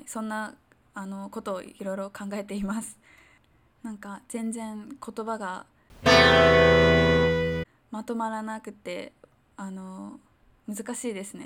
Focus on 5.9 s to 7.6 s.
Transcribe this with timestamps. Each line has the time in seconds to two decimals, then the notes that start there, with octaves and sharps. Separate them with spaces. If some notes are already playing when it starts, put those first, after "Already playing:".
6.06 E2 C3 A3 B3 B4